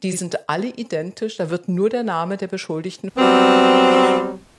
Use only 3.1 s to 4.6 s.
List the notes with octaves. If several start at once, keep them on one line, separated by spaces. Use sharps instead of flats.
F#3 G3 B3 C4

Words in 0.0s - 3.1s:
Die sind alle identisch. Da wird nur der Name der Beschuldigten